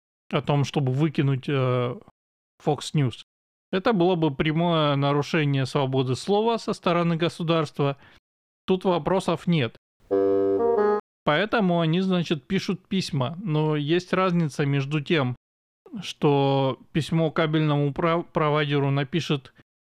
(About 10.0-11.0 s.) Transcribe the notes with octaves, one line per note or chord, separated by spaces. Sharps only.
G2
A#3
G#3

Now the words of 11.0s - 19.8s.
Поэтому они, значит, пишут письма. Но есть разница между тем, что письмо кабельному провайдеру напишет